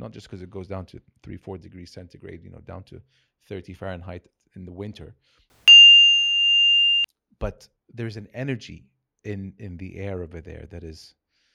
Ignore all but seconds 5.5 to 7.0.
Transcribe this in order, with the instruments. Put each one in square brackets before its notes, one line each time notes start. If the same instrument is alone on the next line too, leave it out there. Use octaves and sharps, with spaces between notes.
[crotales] F7